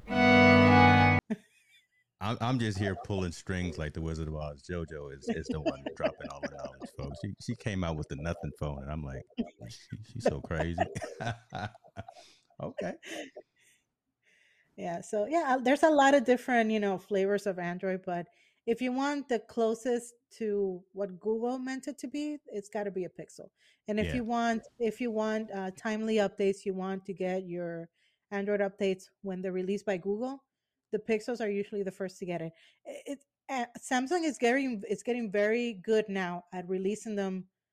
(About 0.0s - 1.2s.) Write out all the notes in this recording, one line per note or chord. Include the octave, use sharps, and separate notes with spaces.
G2 D#3 G3 B3 D4 E5 F#5
F#5 G#5